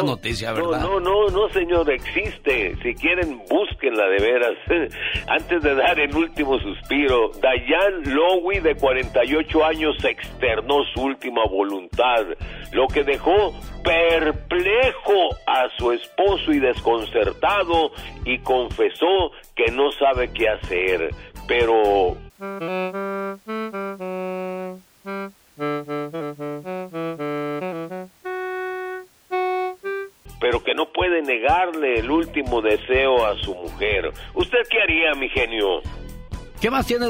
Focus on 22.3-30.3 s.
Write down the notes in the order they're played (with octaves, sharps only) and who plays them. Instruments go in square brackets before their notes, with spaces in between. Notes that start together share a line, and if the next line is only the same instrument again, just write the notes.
[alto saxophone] G3
E3
F#3
G3
A3
G3
F#3
G3
D3
D3
E3
D3
D3
F#3
E3
D3
F#3
E3
F#3
F#4
F#4
G4